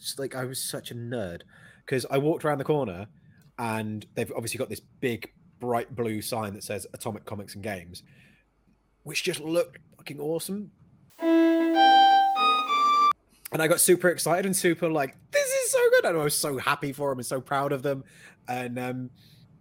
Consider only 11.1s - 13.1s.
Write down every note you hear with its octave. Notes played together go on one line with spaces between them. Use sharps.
E4
G5
D#6
D6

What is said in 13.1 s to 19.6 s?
And I got super excited and super like, this is so good. And I was so happy for them and so proud of them. And um,